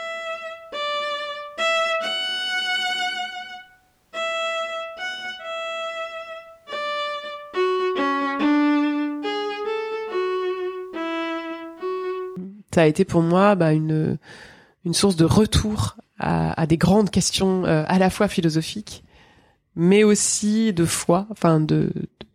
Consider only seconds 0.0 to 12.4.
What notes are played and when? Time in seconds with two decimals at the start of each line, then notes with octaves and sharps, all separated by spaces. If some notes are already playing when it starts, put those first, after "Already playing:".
Already playing: E5
0.73 D5
1.58 E5
2.01 F#5
4.14 E5
4.98 F#5
5.41 E5
6.68 D5
7.53 F#4
7.96 C#4
8.39 D4
9.23 G#4
9.66 A4
10.08 F#4
10.94 E4
11.78 F#4